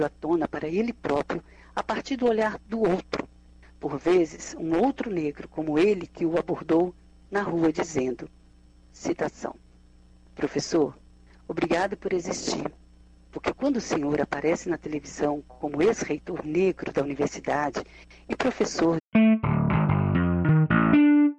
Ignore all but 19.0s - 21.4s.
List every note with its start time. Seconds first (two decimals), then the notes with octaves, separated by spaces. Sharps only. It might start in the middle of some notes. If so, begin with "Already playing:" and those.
19.15 A3
19.43 D1
19.73 G#1
19.89 G1
20.14 F2
20.48 D#3
20.70 A1
20.93 D4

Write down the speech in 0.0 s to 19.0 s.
à tona para ele próprio a partir do olhar do outro. Por vezes, um outro negro como ele que o abordou na rua dizendo, citação, Professor, obrigado por existir, porque quando o senhor aparece na televisão como ex-reitor negro da universidade e professor